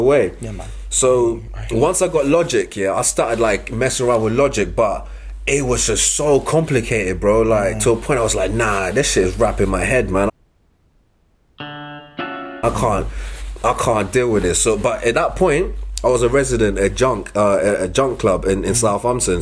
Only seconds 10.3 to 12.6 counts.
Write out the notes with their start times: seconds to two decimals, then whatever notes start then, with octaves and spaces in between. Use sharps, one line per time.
11.60 D3
12.19 C#4 F4 F#4 E5 F#5 A5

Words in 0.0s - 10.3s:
way. Yeah, man. So I once I got Logic, yeah, I started like messing around with Logic, but it was just so complicated, bro. Like to a point, I was like, nah, this shit is wrapping my head, man.